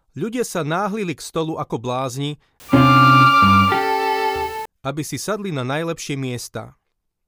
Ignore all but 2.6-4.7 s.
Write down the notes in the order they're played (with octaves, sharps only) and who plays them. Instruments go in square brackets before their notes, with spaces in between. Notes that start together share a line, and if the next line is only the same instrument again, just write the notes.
[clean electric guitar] C3 D4 F4 [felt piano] C#4 [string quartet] D6 F6
[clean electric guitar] G2
[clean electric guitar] G4 [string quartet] A4